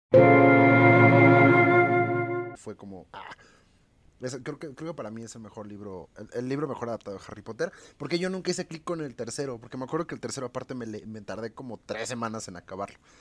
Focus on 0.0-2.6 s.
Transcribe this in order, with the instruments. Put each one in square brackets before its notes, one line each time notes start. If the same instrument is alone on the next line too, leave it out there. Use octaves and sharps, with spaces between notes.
[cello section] A#2 C#3 E3 [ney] F4 [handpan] A4 C5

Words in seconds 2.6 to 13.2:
fue como, ah, creo, que, creo que para mí es el mejor libro, el, libro mejor adaptado de Harry Potter, porque yo nunca hice clic con el tercero, porque me acuerdo que el tercero aparte me, me tardé como tres semanas en acabarlo.